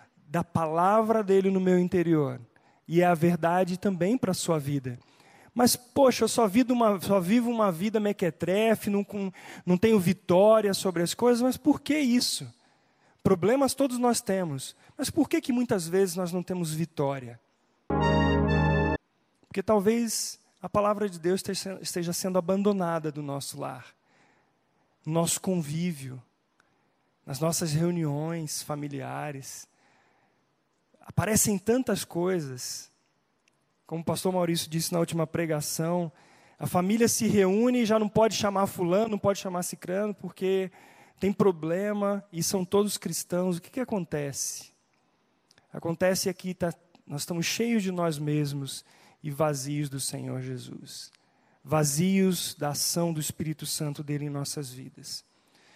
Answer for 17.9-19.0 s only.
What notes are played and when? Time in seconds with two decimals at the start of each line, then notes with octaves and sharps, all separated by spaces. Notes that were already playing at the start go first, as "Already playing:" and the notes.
Already playing: D#2 D#3 G#3 C#4
18.00 A#5
18.46 D#2 D#3 G#3 C#4 A5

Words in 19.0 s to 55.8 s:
Porque talvez a palavra de Deus esteja sendo abandonada do nosso lar, no nosso convívio, nas nossas reuniões familiares. Aparecem tantas coisas, como o pastor Maurício disse na última pregação, A família se reúne e já não pode chamar fulano, não pode chamar cicrano, porque tem problema e são todos cristãos. O que, que acontece? Acontece aqui, tá, nós estamos cheios de nós mesmos e vazios do Senhor Jesus. Vazios da ação do Espírito Santo dele em nossas vidas.